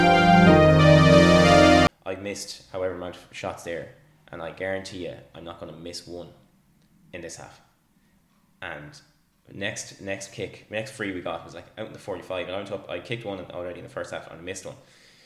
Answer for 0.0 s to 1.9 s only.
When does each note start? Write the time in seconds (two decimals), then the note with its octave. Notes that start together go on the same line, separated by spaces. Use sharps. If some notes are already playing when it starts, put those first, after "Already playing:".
Already playing: G2 F3 F5 G5
0.13 F5
0.46 F2 D#3 D#5
0.78 D5
1.12 D5
1.44 F5